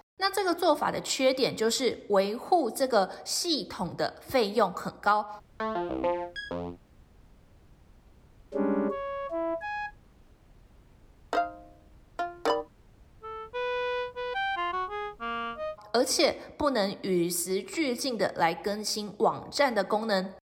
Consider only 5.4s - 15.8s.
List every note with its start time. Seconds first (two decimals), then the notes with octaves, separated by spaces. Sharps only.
5.60 A3
5.75 F3
5.89 C2
6.04 F3
6.36 G#6
6.51 F2
8.54 G3 G#3 C#4 D4
8.90 C#5
9.31 E4
9.61 G#5
11.33 D#4 C5 F5
12.19 F4
12.45 D#3 D5 B5
13.23 A4
13.54 B4
14.16 B4
14.35 G5
14.57 F4
14.73 F#4
14.90 G#4
15.21 A#3
15.57 D#5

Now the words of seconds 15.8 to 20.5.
而且不能与时俱进的来更新网站的功能。